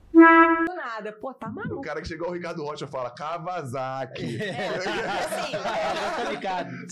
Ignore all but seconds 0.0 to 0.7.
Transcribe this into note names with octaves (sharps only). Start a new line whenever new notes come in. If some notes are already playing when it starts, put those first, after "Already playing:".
E4